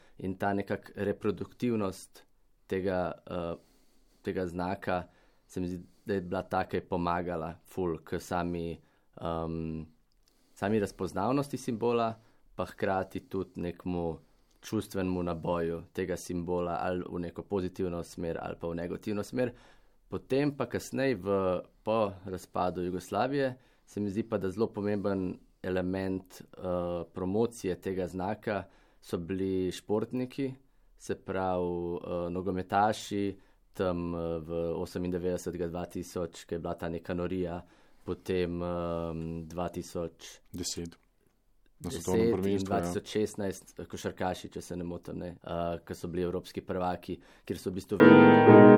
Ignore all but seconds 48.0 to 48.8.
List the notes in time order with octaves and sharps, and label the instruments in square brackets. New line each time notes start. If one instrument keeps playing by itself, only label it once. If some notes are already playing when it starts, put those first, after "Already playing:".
Already playing: [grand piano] A2 G#3 B3 E4 A4 [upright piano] D#3
[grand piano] B2 G#3 D#4